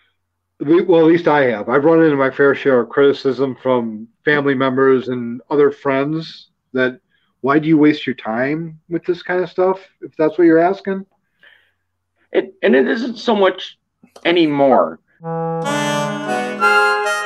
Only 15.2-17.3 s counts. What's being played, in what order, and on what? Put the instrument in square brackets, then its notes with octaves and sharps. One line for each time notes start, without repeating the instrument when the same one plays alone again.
[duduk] E3
[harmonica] D3 D4 [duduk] G#3
[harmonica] B3 F#4
[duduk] G#4 [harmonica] C5 F6
[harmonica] D#5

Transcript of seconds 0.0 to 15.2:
we, well, at least I have. I've run into my fair share of criticism from family members and other friends that why do you waste your time with this kind of stuff if that's what you're asking? it, and it isn't so much anymore.